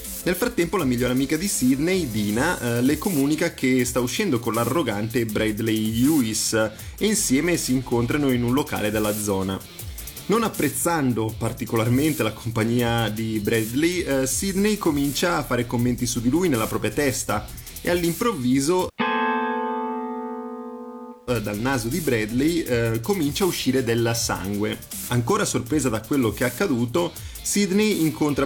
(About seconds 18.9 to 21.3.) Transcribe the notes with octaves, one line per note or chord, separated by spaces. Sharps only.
A#3 B3 A4 C5 G#5